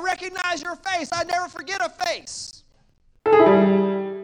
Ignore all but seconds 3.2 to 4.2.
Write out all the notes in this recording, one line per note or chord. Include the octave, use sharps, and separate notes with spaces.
A4
G#4
E4
G3